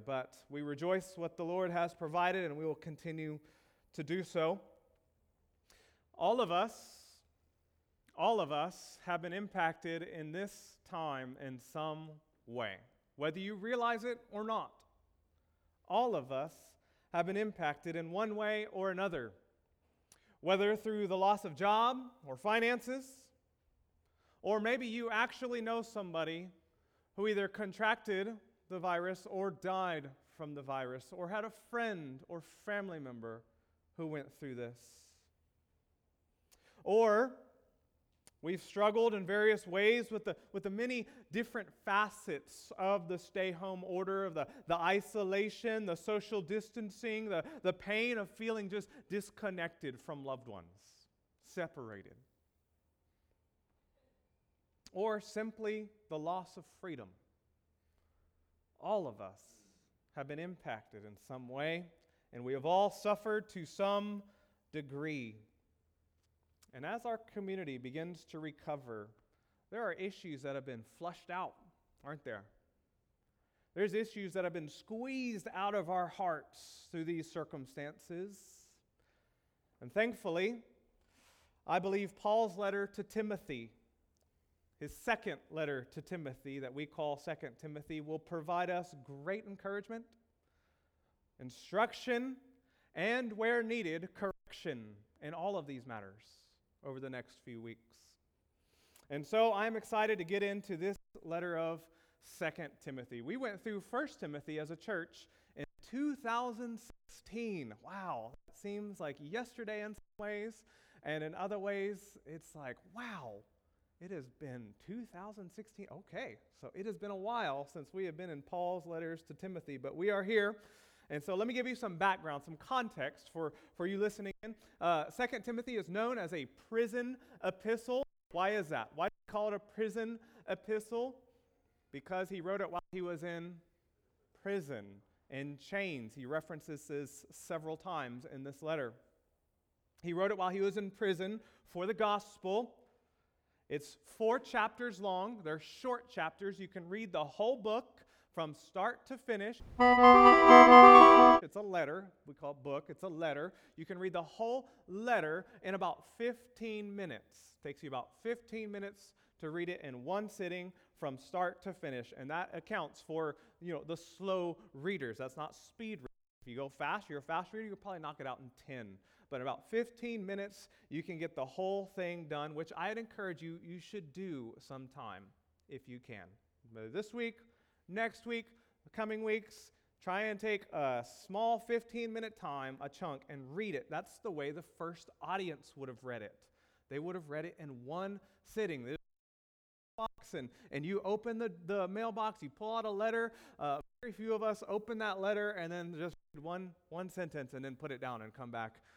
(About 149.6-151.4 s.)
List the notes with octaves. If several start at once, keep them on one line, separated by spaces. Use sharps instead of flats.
B3 B5
B3
C6
G4
B5
E4
B3 C6
B3
C6
G4
C#6
E4
B3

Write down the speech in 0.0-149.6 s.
But we rejoice what the Lord has provided, and we will continue to do so. All of us, all of us have been impacted in this time in some way whether you realize it or not. All of us have been impacted in one way or another, whether through the loss of job or finances, or maybe you actually know somebody who either contracted the virus or died from the virus, or had a friend or family member who went through this. Or We've struggled in various ways with the, with the many different facets of the stay home order, of the, the isolation, the social distancing, the, the pain of feeling just disconnected from loved ones, separated. Or simply the loss of freedom. All of us have been impacted in some way, and we have all suffered to some degree and as our community begins to recover, there are issues that have been flushed out, aren't there? There's issues that have been squeezed out of our hearts through these circumstances. And thankfully, I believe Paul's letter to Timothy, his second letter to Timothy, that we call Second Timothy, will provide us great encouragement, instruction, and where needed, correction in all of these matters over the next few weeks. And so I'm excited to get into this letter of Second Timothy. We went through First Timothy as a church in 2016. Wow, that seems like yesterday in some ways, and in other ways, it's like, wow, it has been 2016. Okay, so it has been a while since we have been in Paul's letters to Timothy, but we are here and so let me give you some background, some context for, for you listening in. Uh, Second Timothy is known as a prison epistle. Why is that? Why do call it a prison epistle? Because he wrote it while he was in prison, in chains. He references this several times in this letter. He wrote it while he was in prison for the gospel. It's four chapters long. They're short chapters. You can read the whole book from start to finish.